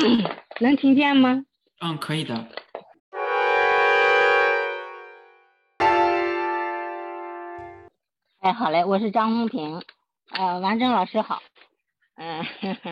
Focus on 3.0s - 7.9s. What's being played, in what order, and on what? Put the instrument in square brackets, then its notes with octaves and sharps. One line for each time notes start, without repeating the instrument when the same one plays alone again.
[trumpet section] F#4 G#4 A#4 B4 C#5 G5
[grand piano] F4 G4 A4 D5 F5 A5